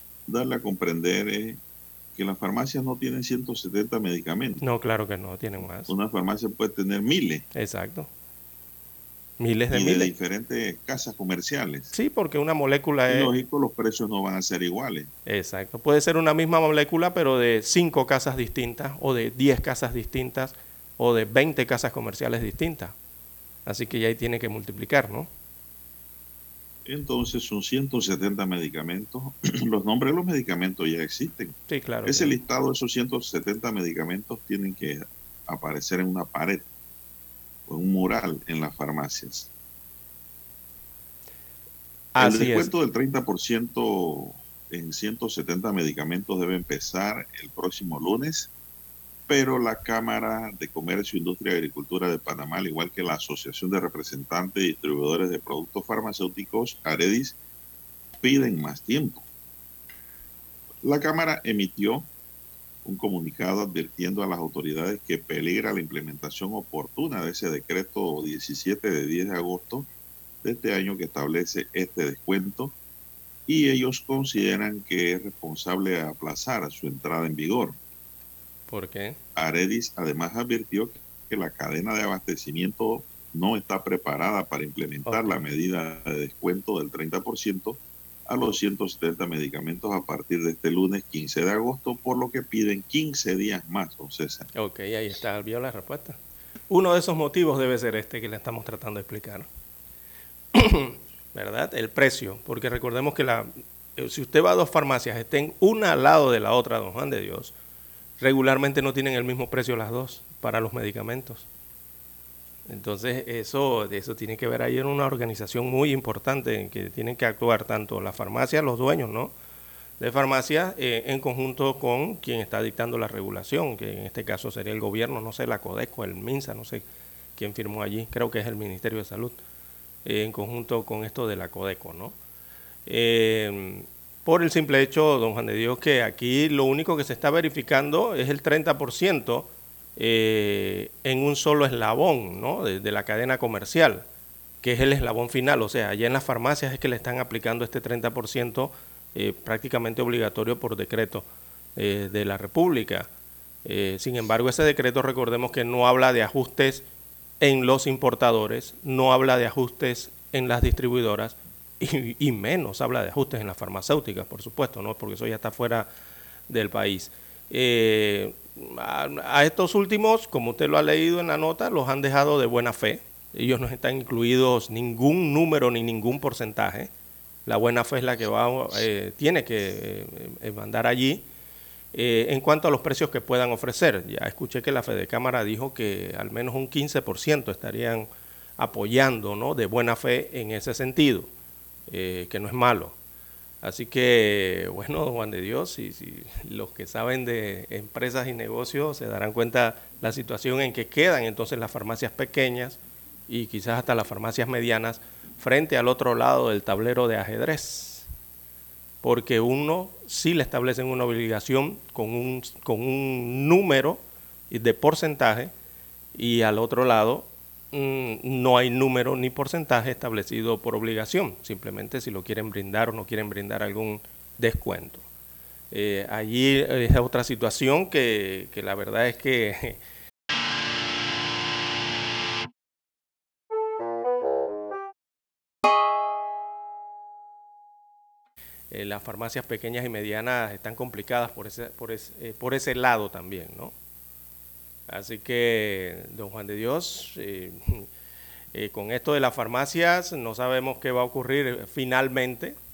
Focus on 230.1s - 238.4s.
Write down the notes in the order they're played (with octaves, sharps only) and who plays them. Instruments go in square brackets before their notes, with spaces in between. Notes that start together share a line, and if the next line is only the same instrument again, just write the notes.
[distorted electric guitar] A#2 D3
[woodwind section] A4
A#2
B3
C#2
G#2
G4
[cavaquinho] G#4 D#5 E5 C#6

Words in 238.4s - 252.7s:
eh, las farmacias pequeñas y medianas están complicadas por ese, por ese, eh, por ese lado también, ¿no? Así que, don Juan de Dios, con esto de las farmacias no sabemos qué va a ocurrir finalmente